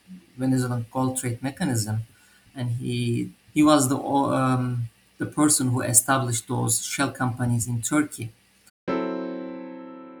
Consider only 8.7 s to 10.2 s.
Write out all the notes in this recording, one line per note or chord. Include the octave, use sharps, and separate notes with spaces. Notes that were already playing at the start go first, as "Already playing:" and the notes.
F#3 C4 E4 A4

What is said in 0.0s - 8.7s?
Venezuelan gold trade mechanism, and he he was the um, the person who established those shell companies in Turkey,